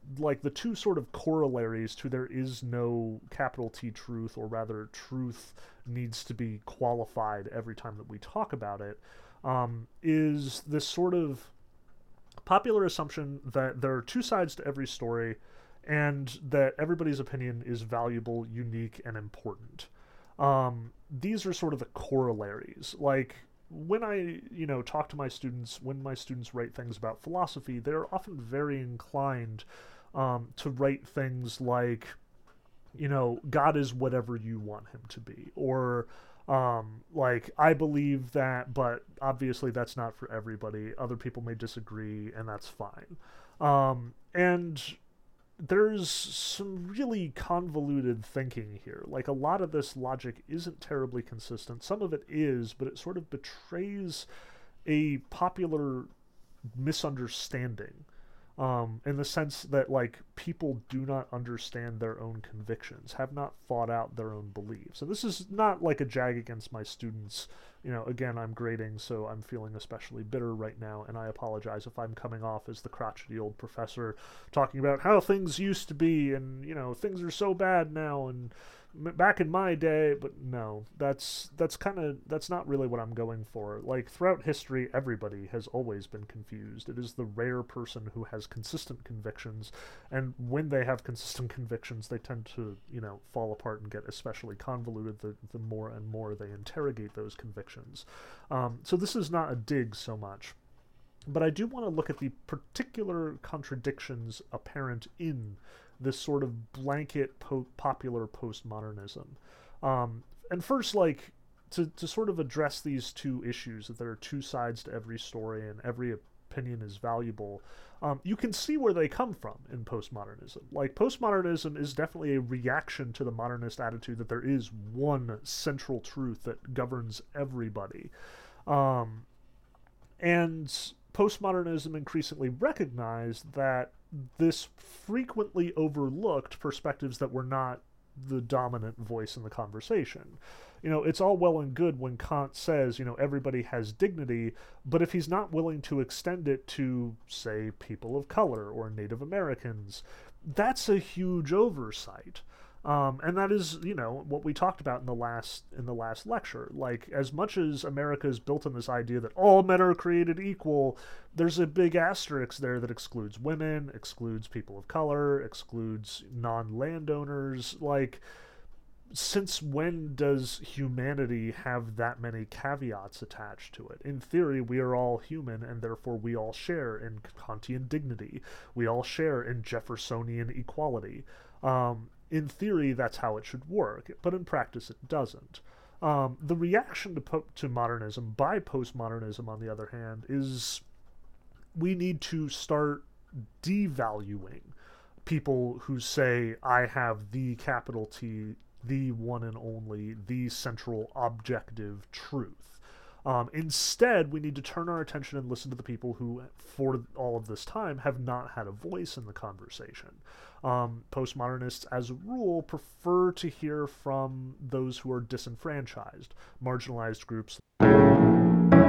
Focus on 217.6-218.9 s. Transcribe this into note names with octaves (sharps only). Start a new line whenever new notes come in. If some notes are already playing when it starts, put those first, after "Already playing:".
B1 A2 C#3
A#1
E1 G2 E3 C#4